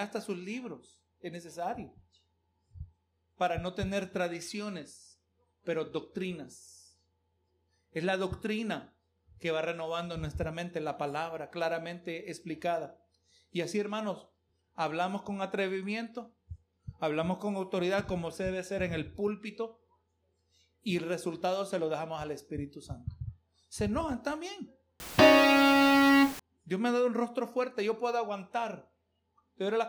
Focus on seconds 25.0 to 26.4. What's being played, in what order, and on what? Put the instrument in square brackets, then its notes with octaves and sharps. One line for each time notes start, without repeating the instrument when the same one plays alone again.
[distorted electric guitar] C#4 [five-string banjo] D#4 F#4 D5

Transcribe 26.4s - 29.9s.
Dios me ha dado un rostro fuerte, yo puedo aguantar. Pero las